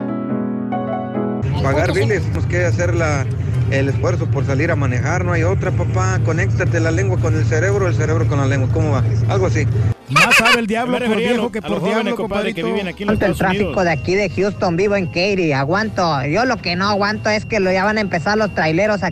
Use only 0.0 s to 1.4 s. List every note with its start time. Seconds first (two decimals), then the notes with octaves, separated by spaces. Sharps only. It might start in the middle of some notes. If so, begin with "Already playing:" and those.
Already playing: B2 G#3 C#4
0.08 E4
0.29 B2 G#3
0.72 B2 G#3 C#5 F#5
0.87 E5
0.93 C#5 F#5
1.14 B2 G#3 E4 G#4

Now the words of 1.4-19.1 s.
pagar biles, tenemos que hacer la, el esfuerzo por salir a manejar, no hay otra, papá. Conéctate la lengua con el cerebro, el cerebro con la lengua, ¿cómo va? Algo así. Más sabe el diablo por viejo que a por diablo, compadre, que viven aquí en los Aguanto el Estados tráfico Unidos. de aquí de Houston, vivo en Katy, aguanto. Yo lo que no aguanto es que lo ya van a empezar los traileros a